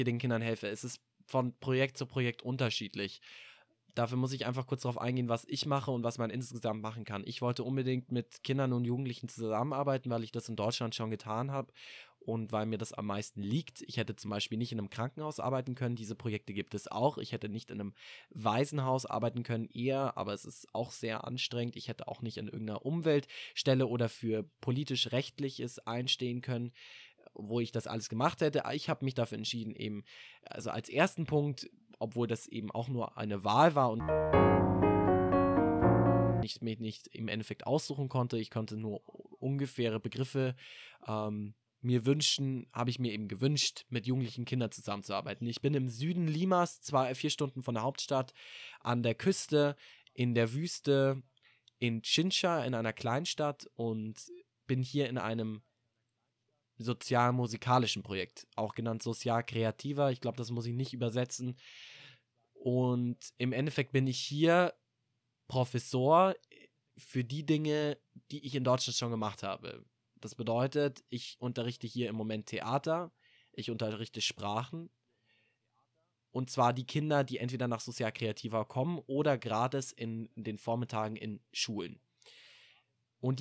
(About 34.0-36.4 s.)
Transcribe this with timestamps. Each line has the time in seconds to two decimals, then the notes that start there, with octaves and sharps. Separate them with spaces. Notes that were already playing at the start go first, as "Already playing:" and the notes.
Already playing: D#2
34.08 A#4 D#5
34.33 G#1 F#2 F#3 G#4 C#5
34.82 D#4 G#4
35.07 C#4 F#4
35.32 C#4 F#4
35.57 A#3 D#4
35.82 A#1 A#2 F#3 C#4
36.06 C#4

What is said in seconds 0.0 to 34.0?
den Kindern helfe. Es ist von Projekt zu Projekt unterschiedlich. Dafür muss ich einfach kurz darauf eingehen, was ich mache und was man insgesamt machen kann. Ich wollte unbedingt mit Kindern und Jugendlichen zusammenarbeiten, weil ich das in Deutschland schon getan habe und weil mir das am meisten liegt. Ich hätte zum Beispiel nicht in einem Krankenhaus arbeiten können. Diese Projekte gibt es auch. Ich hätte nicht in einem Waisenhaus arbeiten können, eher, aber es ist auch sehr anstrengend. Ich hätte auch nicht in irgendeiner Umweltstelle oder für politisch-rechtliches einstehen können wo ich das alles gemacht hätte. Ich habe mich dafür entschieden, eben, also als ersten Punkt, obwohl das eben auch nur eine Wahl war und